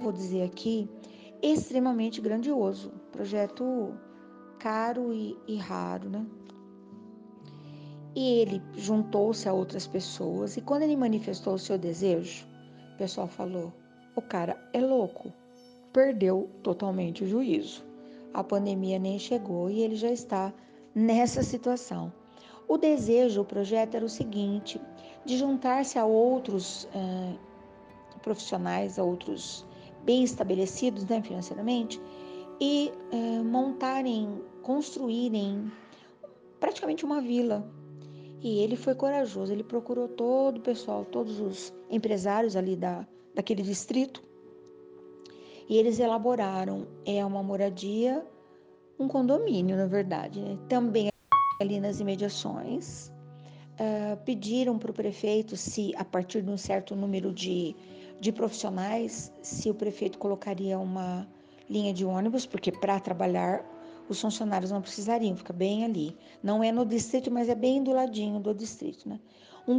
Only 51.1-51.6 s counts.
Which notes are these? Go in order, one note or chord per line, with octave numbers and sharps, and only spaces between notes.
C#6